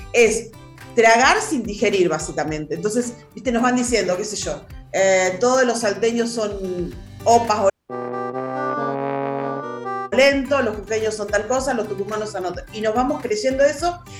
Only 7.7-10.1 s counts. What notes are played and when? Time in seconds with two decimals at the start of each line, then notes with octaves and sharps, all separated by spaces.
7.90 B2 G4
8.12 G4
8.33 C3 G4
8.55 D4
8.76 C#3 A#3
8.98 A#3
9.20 A#3
9.41 D4
9.62 B2 A#4
9.84 G4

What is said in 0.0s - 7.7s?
Es tragar sin digerir, básicamente. Entonces, viste, nos van diciendo, qué sé yo, eh, todos los salteños son opas o